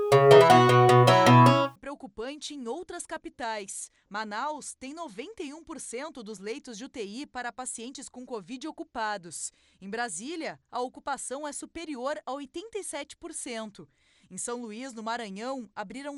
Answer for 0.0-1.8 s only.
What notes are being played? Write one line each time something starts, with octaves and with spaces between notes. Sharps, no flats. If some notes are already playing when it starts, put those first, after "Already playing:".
Already playing: G#4
C#3
E3 D#4
E4
B2 F#4
B2
B2
F#3 E4
B2
C#4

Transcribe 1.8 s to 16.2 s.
preocupante em outras capitais. Manaus tem 91% dos leitos de UTI para pacientes com Covid ocupados. Em Brasília, a ocupação é superior a 87%. Em São Luís, no Maranhão, abriram